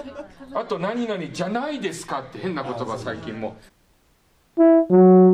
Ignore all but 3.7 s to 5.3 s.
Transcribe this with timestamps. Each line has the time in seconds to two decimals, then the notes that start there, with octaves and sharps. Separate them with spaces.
4.58 E4
4.90 F#3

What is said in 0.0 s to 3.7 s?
あと何々じゃないですかって変な言葉最近も。